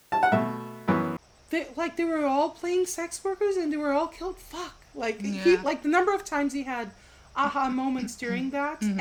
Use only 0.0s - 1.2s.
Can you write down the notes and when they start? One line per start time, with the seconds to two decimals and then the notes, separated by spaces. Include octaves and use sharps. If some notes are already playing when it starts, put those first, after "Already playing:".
0.12 A5
0.23 F#5
0.32 B2 A3 E5
0.88 F#2 E3 B3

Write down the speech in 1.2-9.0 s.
they like they were all playing sex workers and they were all killed." Fuck, like he like the number of times he had aha moments during that, Mm-hmm.